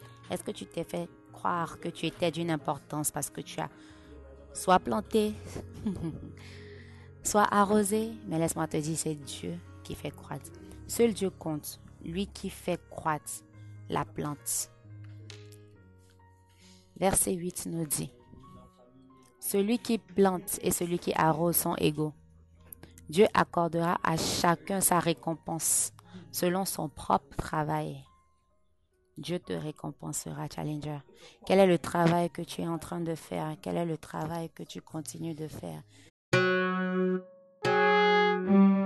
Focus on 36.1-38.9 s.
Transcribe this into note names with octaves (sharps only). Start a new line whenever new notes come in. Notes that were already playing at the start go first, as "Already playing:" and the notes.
F#3
F#3 G#4
G3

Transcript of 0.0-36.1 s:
Est-ce que tu t'es fait croire que tu étais d'une importance parce que tu as soit planté, soit arrosé, mais laisse-moi te dire, c'est Dieu qui fait croître. Seul Dieu compte, lui qui fait croître la plante. Verset 8 nous dit, Celui qui plante et celui qui arrose sont égaux. Dieu accordera à chacun sa récompense selon son propre travail. Dieu te récompensera, Challenger. Quel est le travail que tu es en train de faire? Quel est le travail que tu continues de faire?